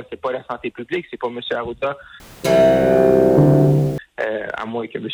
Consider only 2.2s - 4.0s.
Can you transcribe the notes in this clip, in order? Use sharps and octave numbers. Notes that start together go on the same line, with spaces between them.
C2 E3 F#3 G3
D3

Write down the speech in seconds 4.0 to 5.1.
euh, à moins que M.